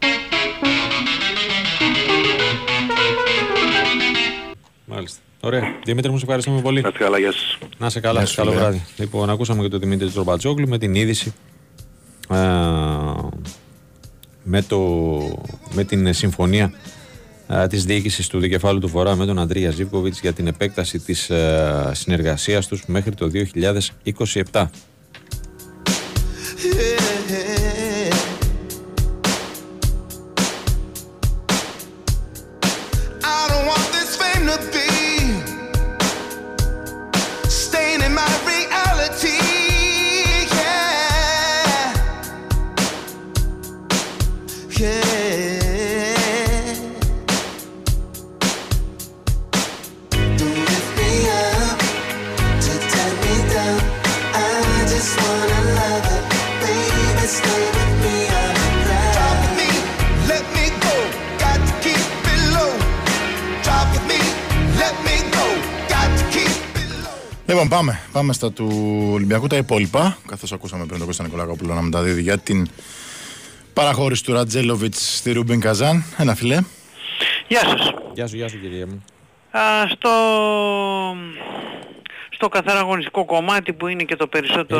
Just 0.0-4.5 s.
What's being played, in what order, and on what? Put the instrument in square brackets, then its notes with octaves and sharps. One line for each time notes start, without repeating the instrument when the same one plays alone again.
[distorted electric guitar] A#3 [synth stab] C#4
[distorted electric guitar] C#3 [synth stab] E4
[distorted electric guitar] B2 [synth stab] C#4
[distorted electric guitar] A#2
B2
E3
G3
G#3
G3
E3
[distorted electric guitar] B2 [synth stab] D#4
[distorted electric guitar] C#3
[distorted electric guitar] D#3 [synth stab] G4
[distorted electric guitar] C#3 [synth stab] G#4
[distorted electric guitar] A#2 [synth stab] B4
[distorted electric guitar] B2
[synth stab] A#4
[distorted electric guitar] A#2 [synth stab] B4
[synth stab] B4
[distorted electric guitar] A#2
[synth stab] G#4
G4
[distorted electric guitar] B2
[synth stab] E4
[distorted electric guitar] C#3
[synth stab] G4
[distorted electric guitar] B3
B3
A#3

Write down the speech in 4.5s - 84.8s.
Μάλιστα. Ωραία. Δημήτρη μου, σε ευχαριστούμε πολύ. Να είστε καλά, γεια σας. Να είσαι καλά, Γεια σου, καλό φίλε. βράδυ. Λοιπόν, ακούσαμε και τον Δημήτρη Τροπατσόγλου με την είδηση α, με, το, με την συμφωνία α, της διοίκησης του Δικεφάλου του Βορρά με τον Αντρία Ζίβκοβιτς για την επέκταση της α, συνεργασίας τους μέχρι το 2027. I don't want this fame to be Λοιπόν, πάμε. Πάμε στα του Ολυμπιακού τα υπόλοιπα. Καθώς ακούσαμε πριν τον Κώστα Νικολακόπουλο να μεταδίδει για την παραχώρηση του Ρατζέλοβιτ στη Ρούμπιν Καζάν. Ένα φιλέ. Γεια σας. Γεια σου, γεια σου κυρία μου. Α, στο, στο καθαρά αγωνιστικό κομμάτι που είναι και το περισσότερο...